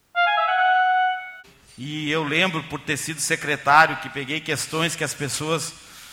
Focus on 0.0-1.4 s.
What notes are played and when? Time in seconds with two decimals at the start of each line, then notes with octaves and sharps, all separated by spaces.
0.16 F5
0.27 G#5
0.37 E5
0.48 F#5
0.58 F#5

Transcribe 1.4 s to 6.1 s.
e eu lembro, por ter sido secretário, que peguei questões que as pessoas